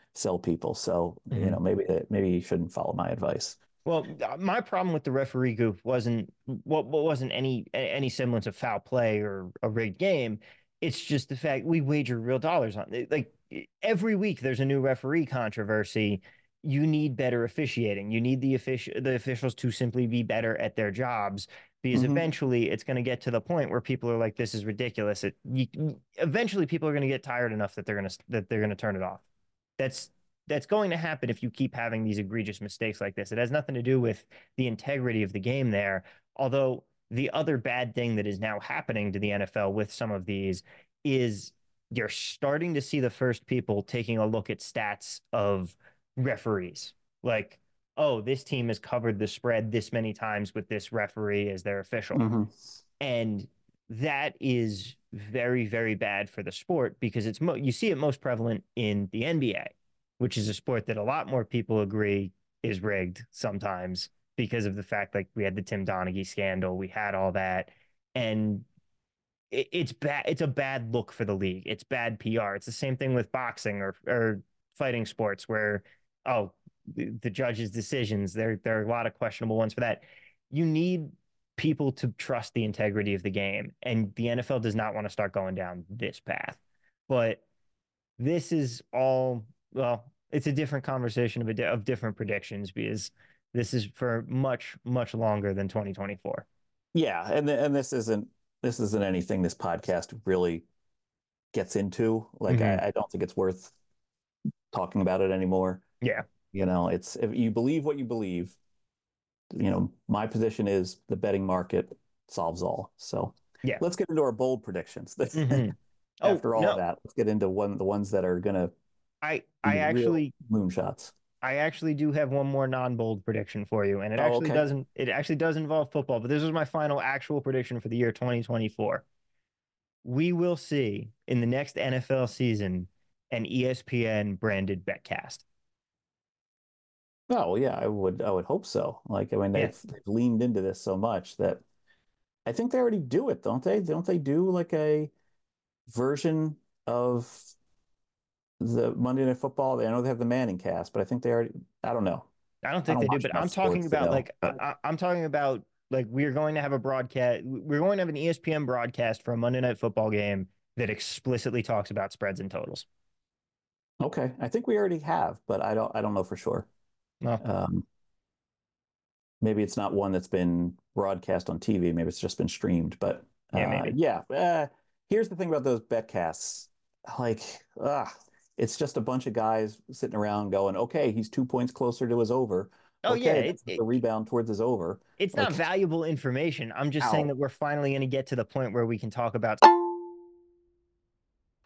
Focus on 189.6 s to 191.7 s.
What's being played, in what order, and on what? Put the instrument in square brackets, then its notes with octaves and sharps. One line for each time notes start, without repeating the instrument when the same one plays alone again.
[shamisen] F4 A5 B5